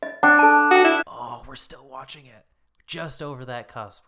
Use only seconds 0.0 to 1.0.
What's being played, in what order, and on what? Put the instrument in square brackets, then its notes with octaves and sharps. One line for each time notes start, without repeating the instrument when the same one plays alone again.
[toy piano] D#5
[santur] D4 [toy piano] F#5 G5
[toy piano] A4 A5
[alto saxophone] F#4 [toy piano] G5 D#6
[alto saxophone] E4